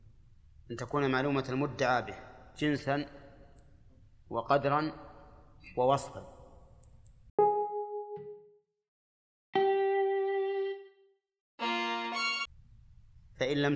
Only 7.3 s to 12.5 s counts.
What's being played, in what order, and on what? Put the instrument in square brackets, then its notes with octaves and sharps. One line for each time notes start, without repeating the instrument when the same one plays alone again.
[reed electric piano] G#4
[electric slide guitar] G4
[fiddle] A#3 F4
C#6 F6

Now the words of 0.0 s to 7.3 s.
أن تكون معلومة المدعى به جنسا وقدرا ووصفا.